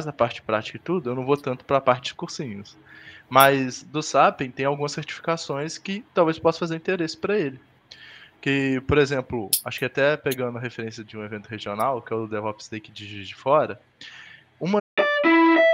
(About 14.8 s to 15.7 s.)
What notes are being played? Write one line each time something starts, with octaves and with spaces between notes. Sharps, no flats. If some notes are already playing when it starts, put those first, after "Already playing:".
D5
E4
E5